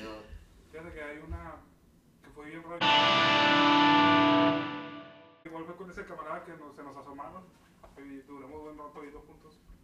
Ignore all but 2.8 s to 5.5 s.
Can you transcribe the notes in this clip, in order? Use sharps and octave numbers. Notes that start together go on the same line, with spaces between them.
E3 D4